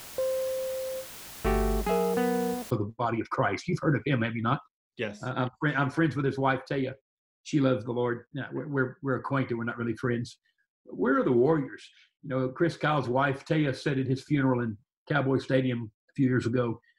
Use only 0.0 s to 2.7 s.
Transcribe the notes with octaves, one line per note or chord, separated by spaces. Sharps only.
C5
G1 A3 F#4 G4
F#3 G#4 A#4 E5
B3